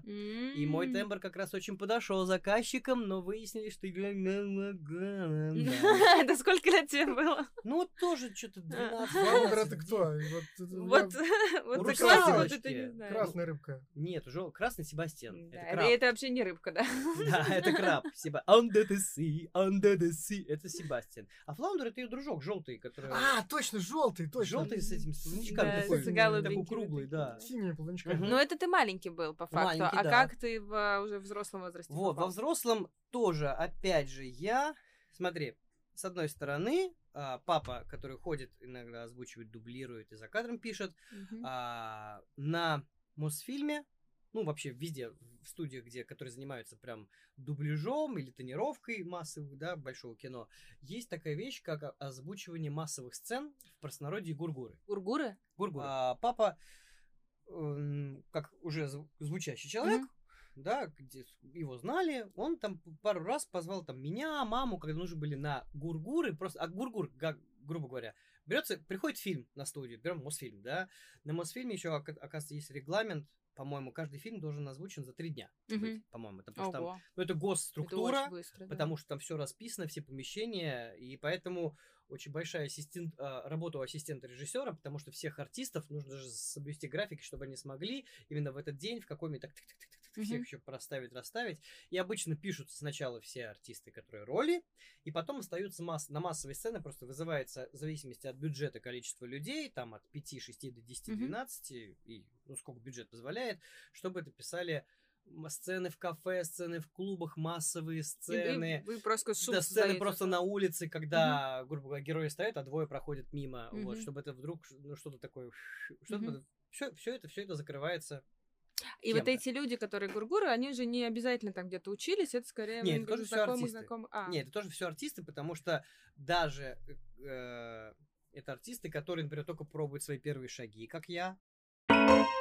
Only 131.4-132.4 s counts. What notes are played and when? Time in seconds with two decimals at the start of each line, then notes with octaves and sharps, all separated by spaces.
131.90 A3 C#4 B4 A#5 D#7
132.08 C5 A#5 C6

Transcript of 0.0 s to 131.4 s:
И мой тембр как раз очень подошел заказчикам, но выяснили, что... Да сколько лет тебе было? Ну, вот тоже что-то 12 Флаундер это кто? Вот, Вот, это не знаю. Красная рыбка. Нет, жел... красный Себастьян. Да, это вообще не рыбка, да? Да, это краб. Себа... Under the sea, under the sea. Это Себастьян. А Флаундер это ее дружок, желтый, который... А, точно, желтый, точно. желтый с этими плавничками Да, такой, с такой круглый, да. Синими плавничками. Мгм. Ну, это ты маленький был, по факту. Маленький, а да. как ты в а, уже взрослом возрасте Вот, во попал? взрослом тоже, опять же, я... Смотри, с одной стороны, а, папа, который ходит, иногда озвучивает, дублирует и за кадром пишет, а, на Мосфильме, ну, вообще везде, в студиях, где, которые занимаются прям дубляжом или тонировкой массовых, да, большого кино, есть такая вещь, как озвучивание массовых сцен в простонародье гургуры. Гургуры? Гургуры. А, папа, эм, как уже зв- звучащий человек, да, где его знали, он там пару раз позвал там меня, маму, когда нужны были на гургуры, просто, а гургур, как, грубо говоря, берется, приходит фильм на студию, берем Мосфильм, да, на Мосфильме еще, ока- оказывается, есть регламент, по-моему, каждый фильм должен озвучен за три дня, Мгм. быть, по-моему, это потому что там, ну, это это госструктура, очень быстро. да. потому что там все расписано, все помещения, и поэтому очень большая ассистент, а, работа у ассистента режиссера, потому что всех артистов нужно же соблюсти графики, чтобы они смогли именно в этот день в какой-нибудь так всех еще проставить, расставить. И обычно пишут сначала все артисты, которые роли, и потом остаются масс... на массовые сцены, просто вызывается в зависимости от бюджета количество людей, там от 5, 6 до 10, Мгм. 12, и ну, сколько бюджет позволяет, чтобы это писали сцены в кафе, сцены в клубах, массовые И- и- сцены. Вы просто Да, сцены просто на улице, когда, грубо говоря, герои стоят, а двое проходят мимо. Вот, Мгм. чтобы это вдруг, ну, что-то такое, что-то, Мгм. все, все это, все это закрывается И вот эти люди, которые гургуры, они же не обязательно там где-то учились, это скорее Нет, это тоже знакомых, артисты. знакомых. А, Нет, это тоже все артисты, потому что даже э, это артисты, которые, например, только пробуют свои первые шаги, как я.